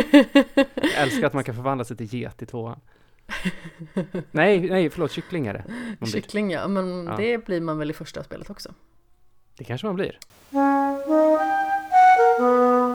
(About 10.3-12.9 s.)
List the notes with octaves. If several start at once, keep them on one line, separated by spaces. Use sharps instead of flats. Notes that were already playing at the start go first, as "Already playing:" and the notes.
C#4
D#4
G5
F#5
A#4
B3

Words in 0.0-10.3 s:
Jag älskar att man kan förvandla sig till get i tvåan. Nej, nej förlåt, kyckling är det. Kyckling ja, men Ja. det blir man väl i första spelet också. Det kanske man blir.